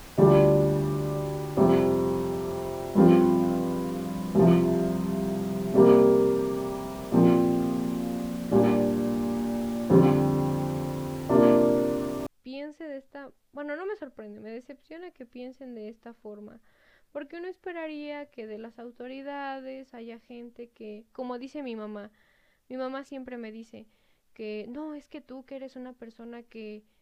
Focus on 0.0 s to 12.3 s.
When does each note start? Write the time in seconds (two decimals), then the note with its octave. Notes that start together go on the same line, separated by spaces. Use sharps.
0.18 D2 D3 G3 D4 F4
1.57 F2 C3 G3
2.95 G2 F3 C4 F4
4.35 C2 C3 F3
5.74 C3 G3 A#3
7.12 A#2 F3 C4 F4
8.51 A#2 G3 D4 F4
9.90 F2 D3 G3 C4 F4
11.29 C3 A#3 D4 F4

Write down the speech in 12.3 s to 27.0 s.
piense de esta, bueno, no me sorprende, me decepciona que piensen de esta forma, porque uno esperaría que de las autoridades haya gente que, como dice mi mamá, mi mamá siempre me dice que no, es que tú que eres una persona que,